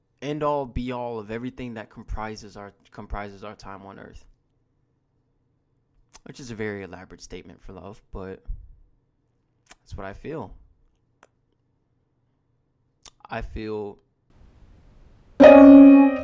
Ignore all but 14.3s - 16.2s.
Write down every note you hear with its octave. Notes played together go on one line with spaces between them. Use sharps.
C4 C#4 D5 D#5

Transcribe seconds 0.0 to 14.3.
end all be all of everything that comprises our comprises our time on earth. Which is a very elaborate statement for love, but that's what I feel. I feel